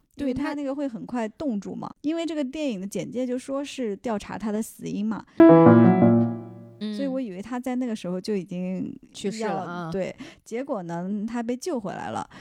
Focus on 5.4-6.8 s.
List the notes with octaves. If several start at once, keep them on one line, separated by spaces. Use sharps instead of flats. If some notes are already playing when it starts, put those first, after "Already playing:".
Already playing: E4
E3
A#2
F#3
A#2